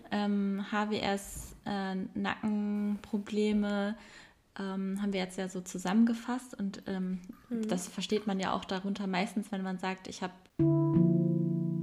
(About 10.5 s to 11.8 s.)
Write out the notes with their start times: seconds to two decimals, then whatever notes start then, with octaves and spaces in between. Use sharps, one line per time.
10.59 D3 E4
10.94 F3 A#3 E4